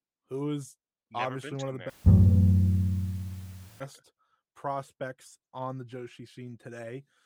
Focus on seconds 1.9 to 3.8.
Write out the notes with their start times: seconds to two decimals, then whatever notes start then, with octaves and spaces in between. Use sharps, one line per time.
2.06 F#2 A2 E3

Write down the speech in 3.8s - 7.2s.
best prospects on the Joshi scene today.